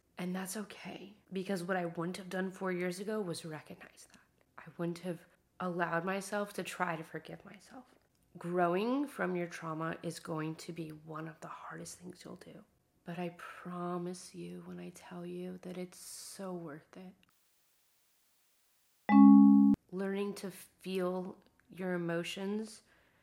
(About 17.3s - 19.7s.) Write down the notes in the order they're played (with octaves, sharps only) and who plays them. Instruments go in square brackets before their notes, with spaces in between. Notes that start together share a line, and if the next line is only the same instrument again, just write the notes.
[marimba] G#3 C#4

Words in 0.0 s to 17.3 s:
And that's okay because what I wouldn't have done four years ago was recognize that. I wouldn't have allowed myself to try to forgive myself. Growing from your trauma is going to be one of the hardest things you'll do. But I promise you when I tell you that it's so worth it.